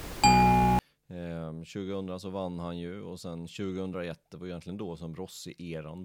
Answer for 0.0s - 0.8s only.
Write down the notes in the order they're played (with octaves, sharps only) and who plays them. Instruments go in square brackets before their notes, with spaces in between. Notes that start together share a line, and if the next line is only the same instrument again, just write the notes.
[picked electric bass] B1 B2 F#3 [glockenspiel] G#5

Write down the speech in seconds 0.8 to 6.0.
Eh, 2000 så vann han ju och sen 2001, det var egentligen då som Rossi-eran